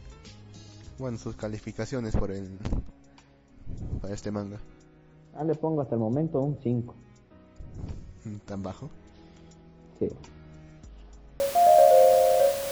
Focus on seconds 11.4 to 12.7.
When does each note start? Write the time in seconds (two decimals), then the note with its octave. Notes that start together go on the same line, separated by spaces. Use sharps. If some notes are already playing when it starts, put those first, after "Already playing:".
Already playing: C#5
11.55 F5
11.66 D#5
11.78 C#5
11.91 C5
12.40 C#5